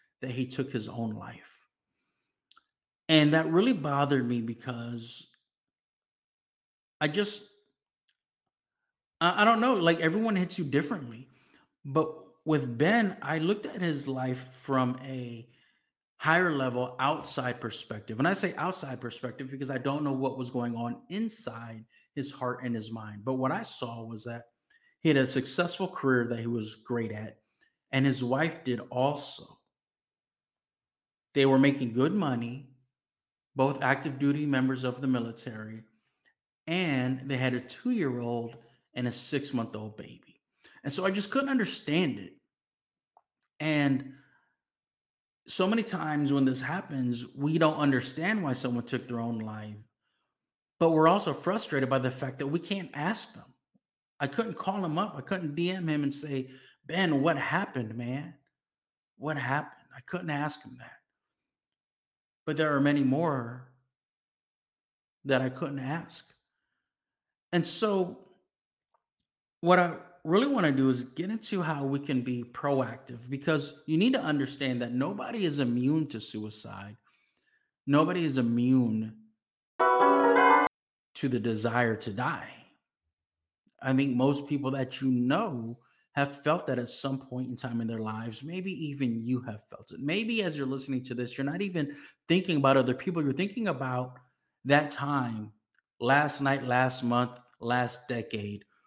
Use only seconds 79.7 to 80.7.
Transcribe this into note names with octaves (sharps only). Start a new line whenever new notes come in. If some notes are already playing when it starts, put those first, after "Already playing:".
F#4 B4 E5
G3 C#4
A#4 G#5
B4 C5 F#5
D4